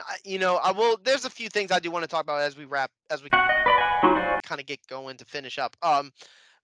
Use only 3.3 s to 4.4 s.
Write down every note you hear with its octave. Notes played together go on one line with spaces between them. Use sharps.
F#4 F#5
D#5
B4 D5 B5
F#5 G#5
F#3 D#4 F4 F#4
F#4 C5 D5 F5 G#5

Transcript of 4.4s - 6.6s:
kind of get going to finish up. Um,